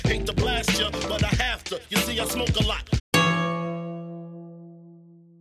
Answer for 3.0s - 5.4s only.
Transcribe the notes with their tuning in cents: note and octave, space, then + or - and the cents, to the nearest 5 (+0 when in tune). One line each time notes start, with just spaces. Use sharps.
E3 +45 C#5 +0